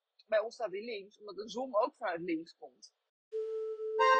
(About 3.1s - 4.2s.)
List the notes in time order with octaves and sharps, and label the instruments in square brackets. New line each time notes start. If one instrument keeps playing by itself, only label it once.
[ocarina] A4
[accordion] C5 A#5